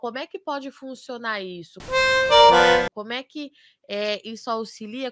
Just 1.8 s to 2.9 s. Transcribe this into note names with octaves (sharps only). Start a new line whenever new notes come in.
C5
A#4 D5
F3 B3